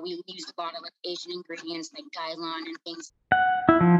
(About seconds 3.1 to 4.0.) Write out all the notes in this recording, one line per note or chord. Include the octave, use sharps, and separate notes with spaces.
F#5
E4
F3